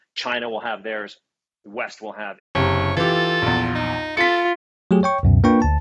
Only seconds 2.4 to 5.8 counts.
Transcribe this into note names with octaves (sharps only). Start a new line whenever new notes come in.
F#1 C3 C#5
E3 F4 G4 A4
A#1 E2
D#4
F4 A4 B6 C#7
F#3 A3 G4 G#4
C#5 G5 C#6
C#2 F#2 B2
A#3 D4 F4 B4 G5 C#6
D2 A5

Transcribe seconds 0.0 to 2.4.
China will have theirs, the West will have